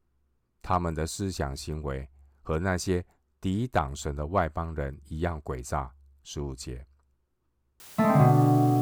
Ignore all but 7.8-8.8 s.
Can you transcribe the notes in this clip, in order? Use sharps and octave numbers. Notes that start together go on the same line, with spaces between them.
A3
G#3
C4
D3
B2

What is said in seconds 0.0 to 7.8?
他们的思想行为和那些抵挡神的外邦人一样诡诈。十五节，